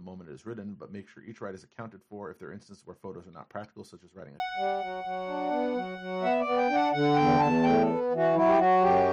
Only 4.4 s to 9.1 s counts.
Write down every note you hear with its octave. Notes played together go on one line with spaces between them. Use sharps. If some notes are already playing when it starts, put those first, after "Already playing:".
Already playing: F#5
G3
F#3
F#3
D4
B3
F#3
F#3
B3 E5
D5
B3
G5
D4
F#5
D3 F#5
E2 G5
E2 A5
A2 G5
A4
B3
E3
F#4
F#3 E4
G4
F#3 F#4
F#2 G4